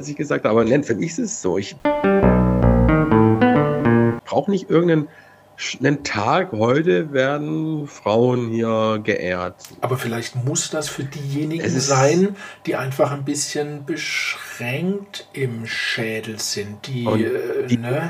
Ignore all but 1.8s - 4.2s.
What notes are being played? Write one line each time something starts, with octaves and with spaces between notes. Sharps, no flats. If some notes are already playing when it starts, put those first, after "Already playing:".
D4
G3
B1
A#1
D#3
A2
B3
D3
A#2